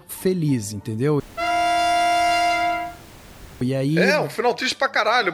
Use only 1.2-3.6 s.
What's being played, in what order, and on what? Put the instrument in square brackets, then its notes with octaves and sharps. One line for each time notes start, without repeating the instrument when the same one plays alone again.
[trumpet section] E4 F5